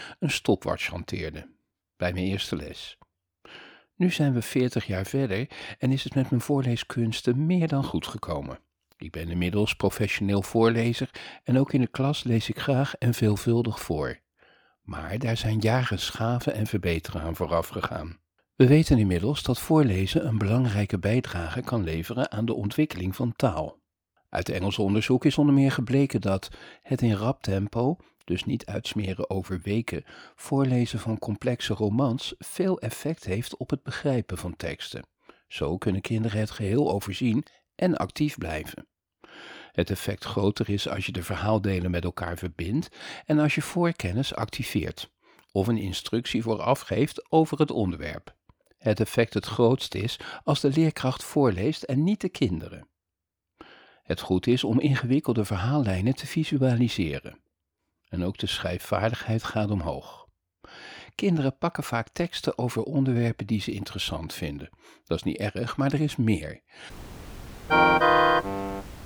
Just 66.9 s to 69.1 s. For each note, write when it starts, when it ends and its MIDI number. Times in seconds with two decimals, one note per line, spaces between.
67.70 67.97 41
67.70 67.97 51
67.70 67.97 70
67.70 67.97 79
67.70 67.97 91
68.01 68.39 51
68.01 68.39 65
68.01 68.39 71
68.01 68.39 75
68.01 68.39 91
68.42 68.79 43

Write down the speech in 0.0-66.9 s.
een stopwatch hanteerde. Bij mijn eerste les. Nu zijn we veertig jaar verder en is het met mijn voorleeskunsten meer dan goed gekomen. Ik ben inmiddels professioneel voorlezer en ook in de klas lees ik graag en veelvuldig voor. Maar daar zijn jaren schaven en verbeteren aan vooraf gegaan. We weten inmiddels dat voorlezen een belangrijke bijdrage kan leveren aan de ontwikkeling van taal. Uit Engels onderzoek is onder meer gebleken dat het in rap tempo, dus niet uitsmeren over weken, voorlezen van complexe romans veel effect heeft op het begrijpen van teksten. Zo kunnen kinderen het geheel overzien en actief blijven. Het effect groter is als je de verhaaldelen met elkaar verbindt en als je voorkennis activeert of een instructie vooraf geeft over het onderwerp. Het effect het grootst is als de leerkracht voorleest en niet de kinderen. Het goed is om ingewikkelde verhaallijnen te visualiseren. En ook de schrijfvaardigheid gaat omhoog. Kinderen pakken vaak teksten over onderwerpen die ze interessant vinden. Dat is niet erg, maar er is meer.